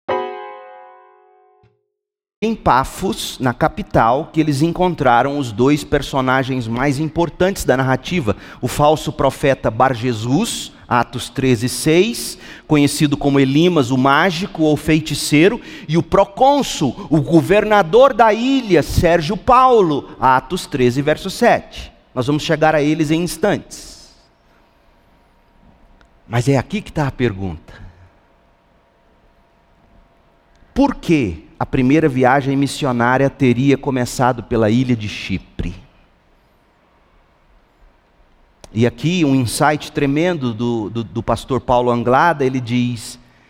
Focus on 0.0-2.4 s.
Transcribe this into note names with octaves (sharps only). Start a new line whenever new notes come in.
F#4 G#4 C5 F#5 G#5 B5